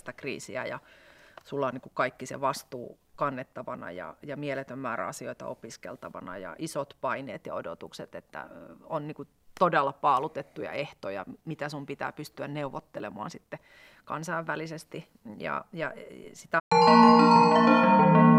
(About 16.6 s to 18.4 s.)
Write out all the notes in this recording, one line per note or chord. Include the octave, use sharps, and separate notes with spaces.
F3 A5
C6
A#3 A#5
F3 C6
D4 A#5
A#5
F3
A#5
A#3 E5
D4 C5
G3
E3
A#3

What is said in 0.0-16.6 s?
sitä kriisiä ja sulla on niin kuin kaikki se vastuu kannettavana ja, ja mieletön määrä asioita opiskeltavana ja isot paineet ja odotukset, että on niin kuin todella paalutettuja ehtoja, mitä sun pitää pystyä neuvottelemaan sitten kansainvälisesti. Ja, ja sitä